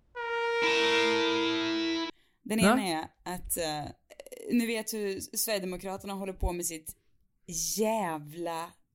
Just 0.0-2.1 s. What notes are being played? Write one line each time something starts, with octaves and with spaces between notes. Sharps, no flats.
A#4
E4 A5